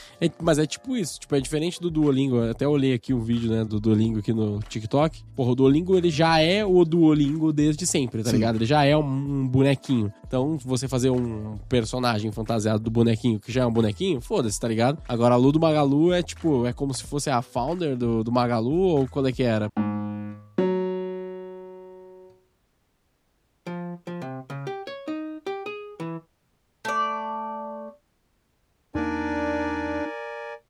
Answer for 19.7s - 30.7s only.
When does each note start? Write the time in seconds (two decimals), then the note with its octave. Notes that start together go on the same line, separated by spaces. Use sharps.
19.77 G#2
20.58 F#3
23.67 F3
24.07 F3
24.22 C3
24.50 C#3
24.67 G4
24.87 C#5
25.08 D#4
25.46 G4
25.66 G#4
26.00 E3
26.85 A3 D5
28.95 E2 A#3 D4 D#4 A#4 D5 G#5